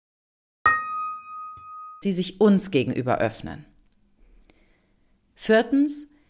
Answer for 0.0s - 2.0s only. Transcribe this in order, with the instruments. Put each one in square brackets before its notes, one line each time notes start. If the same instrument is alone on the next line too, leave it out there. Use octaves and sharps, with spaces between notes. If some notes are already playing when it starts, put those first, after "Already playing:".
[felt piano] D#6 [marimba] A#6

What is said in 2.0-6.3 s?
sie sich uns gegenüber öffnen. Viertens,